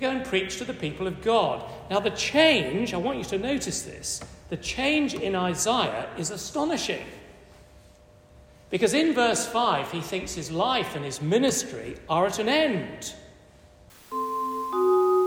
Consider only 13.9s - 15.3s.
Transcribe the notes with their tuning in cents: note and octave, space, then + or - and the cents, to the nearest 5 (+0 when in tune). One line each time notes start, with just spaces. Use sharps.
C4 +0 A4 +0 C6 -5
F#4 +0 G#5 +0 D#6 +0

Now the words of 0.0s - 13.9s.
go and preach to the people of God. Now, the change, I want you to notice this, the change in Isaiah is astonishing. Because in verse 5, he thinks his life and his ministry are at an end.